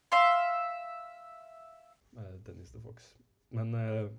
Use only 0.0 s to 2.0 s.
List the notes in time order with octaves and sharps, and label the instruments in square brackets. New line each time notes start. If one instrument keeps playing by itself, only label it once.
[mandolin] E5 F5 C6